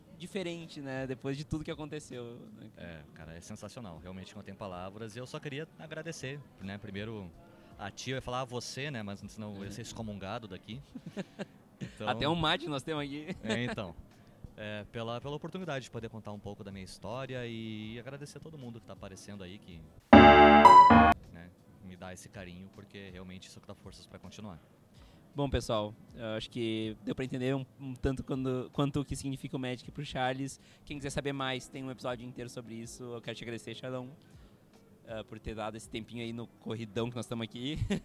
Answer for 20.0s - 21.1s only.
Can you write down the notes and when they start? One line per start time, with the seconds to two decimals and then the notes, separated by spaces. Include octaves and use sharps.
20.13 D2
20.65 B5
20.90 D#2